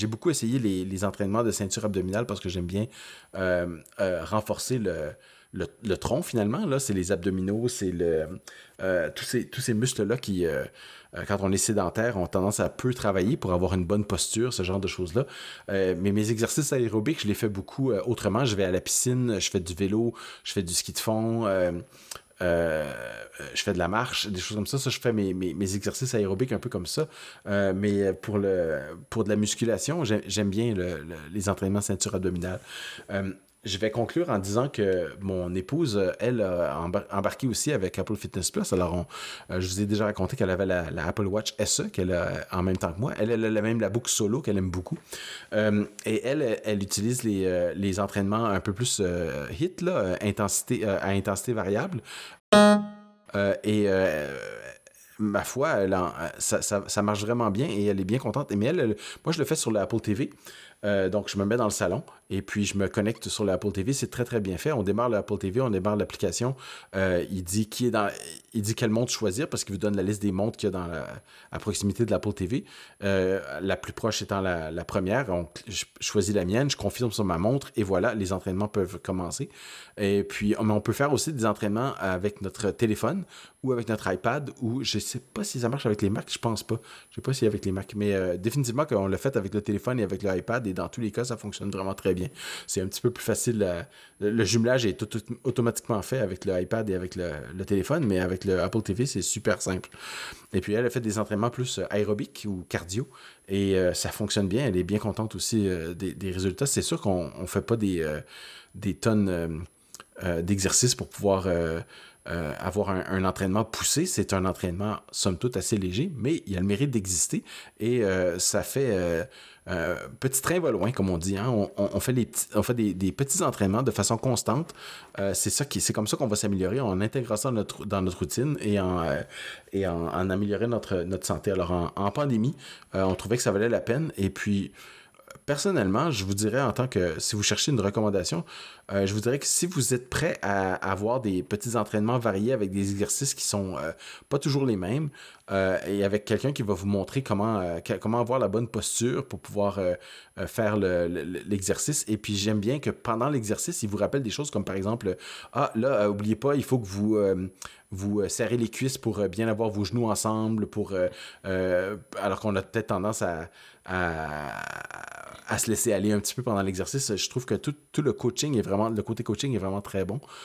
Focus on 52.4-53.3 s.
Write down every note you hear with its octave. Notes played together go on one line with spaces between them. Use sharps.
G#3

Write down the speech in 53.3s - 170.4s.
et ma foi, elle ça, marche vraiment bien et elle est bien contente. Mais elle, moi, je le fais sur l'Apple TV. Euh, donc, je me mets dans le salon et puis je me connecte sur l'Apple TV. C'est très, très bien fait. On démarre l'Apple TV, on démarre l'application. Euh, il dit qui est dans, il dit quelle montre choisir parce qu'il vous donne la liste des montres qu'il y a dans la, à proximité de l'Apple TV. Euh, la plus proche étant la, première. Donc, je choisis la mienne, je confirme sur ma montre et voilà, les entraînements peuvent commencer. Et puis, on peut faire aussi des entraînements avec notre téléphone ou avec notre iPad ou je sais pas si ça marche avec les Macs, je pense pas. Je sais pas si avec les Macs, mais définitivement qu'on l'a fait avec le téléphone et avec l'iPad et dans tous les cas, ça fonctionne vraiment très bien. C'est un petit peu plus facile. le, jumelage est tout, automatiquement fait avec le iPad et avec le, téléphone, mais avec le Apple TV, c'est super simple. Et puis, elle a fait des entraînements plus euh, aérobiques ou cardio et euh, ça fonctionne bien. Elle est bien contente aussi euh, des, résultats. C'est sûr qu'on ne fait pas des, des tonnes d'exercices pour pouvoir euh, avoir un, entraînement poussé, c'est un entraînement somme toute assez léger, mais il a le mérite d'exister et euh, ça fait euh, petit train va loin, comme on dit. Hein. On, fait, les on fait des, petits entraînements de façon constante. c'est ça qui, c'est comme ça qu'on va s'améliorer en intégrant ça dans notre, dans notre routine et en, et en, améliorer notre, notre santé. Alors en, en pandémie, on trouvait que ça valait la peine et puis personnellement, je vous dirais en tant que si vous cherchez une recommandation, euh, je vous dirais que si vous êtes prêt à, avoir des petits entraînements variés avec des exercices qui sont euh, pas toujours les mêmes euh, et avec quelqu'un qui va vous montrer comment avoir la bonne posture pour pouvoir faire l'exercice. et puis j'aime bien que pendant l'exercice, il vous rappelle des choses comme par exemple ah là oubliez pas, il faut que vous vous serrez les cuisses pour bien avoir vos genoux ensemble pour alors qu'on a peut-être tendance à, se laisser aller un petit peu pendant l'exercice. Je trouve que tout, le coaching est vraiment, le côté coaching est vraiment très bon.